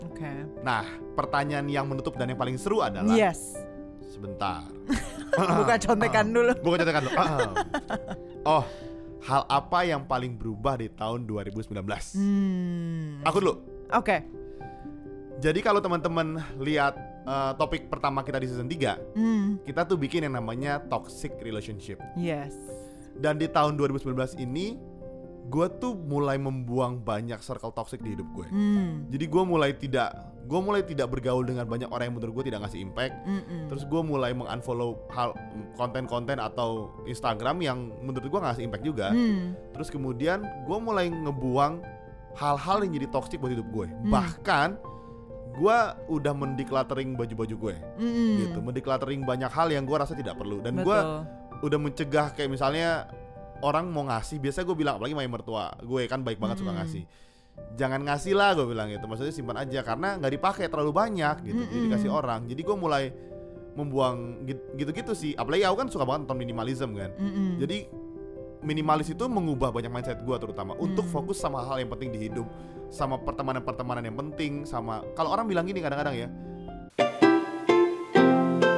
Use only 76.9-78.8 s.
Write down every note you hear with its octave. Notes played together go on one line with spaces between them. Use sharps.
D5 F5
E4 G4
F4 A4
C3 F3 C4 G4 A#4
A4 C5